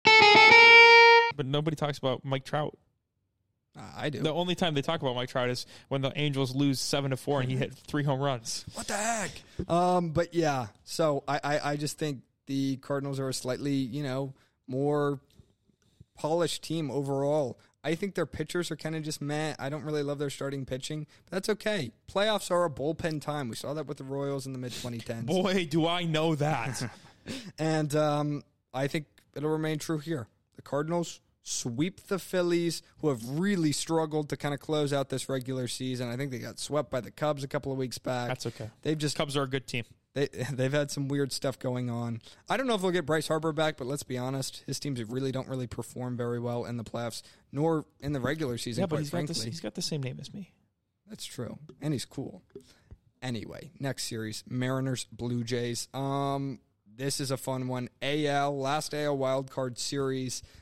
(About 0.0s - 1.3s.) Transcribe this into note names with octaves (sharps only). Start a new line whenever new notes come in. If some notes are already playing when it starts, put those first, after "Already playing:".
A4
G#4
A4
A#4